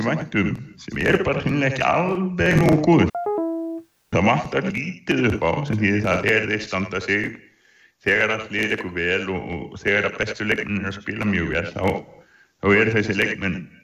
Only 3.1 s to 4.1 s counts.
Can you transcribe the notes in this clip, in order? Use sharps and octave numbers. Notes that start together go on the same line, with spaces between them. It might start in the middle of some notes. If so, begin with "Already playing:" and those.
F5
G#4
E4